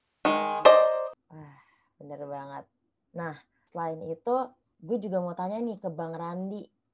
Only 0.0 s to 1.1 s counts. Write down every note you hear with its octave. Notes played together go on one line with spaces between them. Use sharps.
D#3 G#3
C5 D5 D#5 A#5